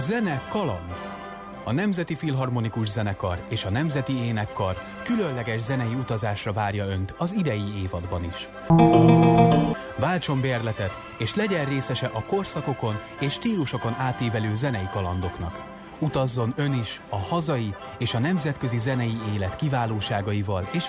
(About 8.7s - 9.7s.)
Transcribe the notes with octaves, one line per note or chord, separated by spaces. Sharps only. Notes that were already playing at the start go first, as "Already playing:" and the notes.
Already playing: E3
A#3
A#2
A#3
A#3
A#3
D3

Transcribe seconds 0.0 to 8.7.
zene kaland. A Nemzeti Filharmonikus Zenekar és a Nemzeti Énekkar különleges zenei utazásra várja Önt az idei évadban is.